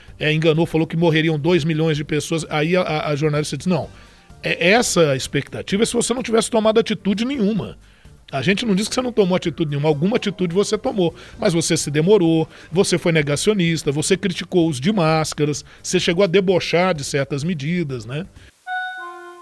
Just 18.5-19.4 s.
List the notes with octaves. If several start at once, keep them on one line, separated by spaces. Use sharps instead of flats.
F#5
F4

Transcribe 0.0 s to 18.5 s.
é, enganou, falou que morreriam 2 milhões de pessoas. Aí a, a- jornalista disse: não, é essa expectativa é se você não tivesse tomado atitude nenhuma. A gente não diz que você não tomou atitude nenhuma, alguma atitude você tomou, mas você se demorou, você foi negacionista, você criticou o uso de máscaras, você chegou a debochar de certas medidas, né?